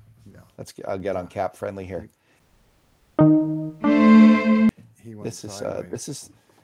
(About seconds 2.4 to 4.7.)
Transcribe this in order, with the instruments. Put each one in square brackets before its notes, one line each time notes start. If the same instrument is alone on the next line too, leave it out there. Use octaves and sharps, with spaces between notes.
[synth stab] D#3 D#4
[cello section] A3 C5 [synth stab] D4